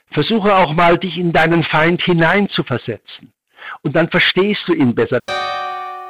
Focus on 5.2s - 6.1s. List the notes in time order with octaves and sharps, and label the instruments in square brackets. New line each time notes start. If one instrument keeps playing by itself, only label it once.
[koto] F#4 D5 D#5 G5